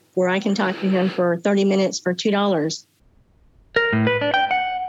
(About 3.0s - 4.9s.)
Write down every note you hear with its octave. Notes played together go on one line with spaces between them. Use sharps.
A#4
A2
B4
D4
G5
F#5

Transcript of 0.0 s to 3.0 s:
where I can talk to him for 30 minutes for two dollars.